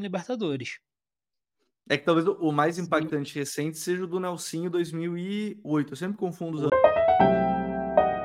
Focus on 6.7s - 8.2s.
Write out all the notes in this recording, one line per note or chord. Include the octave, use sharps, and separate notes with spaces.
C5
D#5
E5
F#5
C2 C3 F#3 A3 C4 E5 G5
D#5 F#5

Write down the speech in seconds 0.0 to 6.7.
em Libertadores. É que talvez o mais impactante Sim. recente seja o do Nelsinho 2008. Eu sempre confundo os 8.